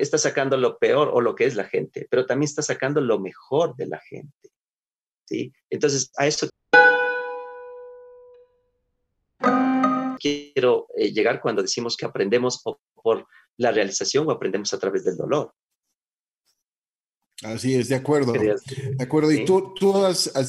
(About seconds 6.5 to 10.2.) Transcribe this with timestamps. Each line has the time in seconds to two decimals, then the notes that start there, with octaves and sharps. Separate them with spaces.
6.73 B4 G#5
9.44 B3 C4 D#5 F#5
9.84 D#5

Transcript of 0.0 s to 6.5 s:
Está sacando lo peor o lo que es la gente, pero también está sacando lo mejor de la gente. ¿sí? Entonces, a eso